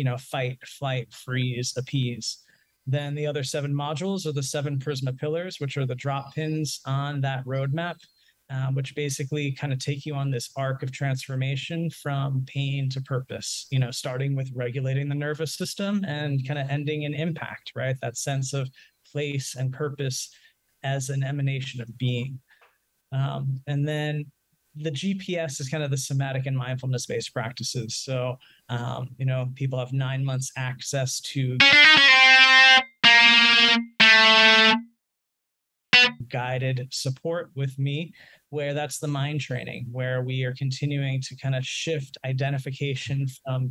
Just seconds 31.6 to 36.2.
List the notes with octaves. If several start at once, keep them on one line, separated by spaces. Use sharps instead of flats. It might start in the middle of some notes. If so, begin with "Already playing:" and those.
C#4
D4
D#4
C#4
C4
A#3
A3
B3